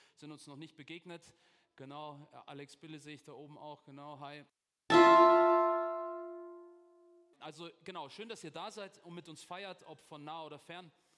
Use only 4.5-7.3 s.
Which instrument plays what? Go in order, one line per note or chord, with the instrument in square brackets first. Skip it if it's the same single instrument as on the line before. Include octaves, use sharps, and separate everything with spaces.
[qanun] F4 E5 A5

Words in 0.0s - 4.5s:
sind uns noch nicht begegnet. Genau, Alex Bille sehe ich da oben auch, genau, hi.